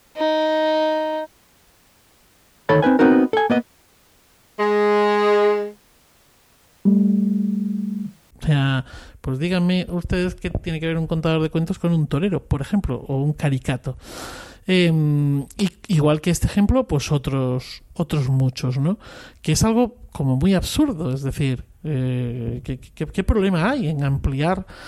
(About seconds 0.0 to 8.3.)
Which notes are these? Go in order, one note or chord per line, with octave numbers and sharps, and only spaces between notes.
D#4
D2 D#3 A4 C#5 A5 B5
C4 D#4 B4 G#5
B3 C4 D#4 F#4 A#4
A4 G#5
A#3 B3 D#5
G#3
G3 A3